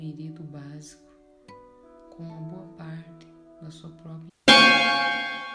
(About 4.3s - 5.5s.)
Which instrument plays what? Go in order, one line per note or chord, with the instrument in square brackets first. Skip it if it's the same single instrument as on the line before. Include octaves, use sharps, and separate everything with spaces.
[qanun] F5 G5 G#5 C#6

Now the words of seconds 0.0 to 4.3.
enredo básico com uma boa parte da sua própria